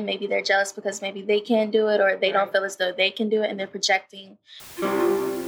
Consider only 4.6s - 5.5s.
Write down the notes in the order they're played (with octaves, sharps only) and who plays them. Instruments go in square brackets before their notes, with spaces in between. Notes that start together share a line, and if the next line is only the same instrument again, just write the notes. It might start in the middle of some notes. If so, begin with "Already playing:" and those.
[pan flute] F4
[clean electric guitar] C2 C3 G3 [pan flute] E4
[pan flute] F4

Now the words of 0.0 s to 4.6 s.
Maybe they're jealous because maybe they can do it or they don't feel as though they can do it and they're projecting